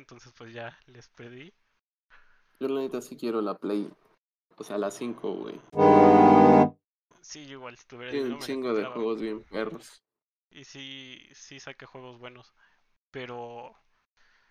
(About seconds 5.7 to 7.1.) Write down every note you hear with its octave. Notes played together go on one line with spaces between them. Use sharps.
G2 D#3 G#3 B3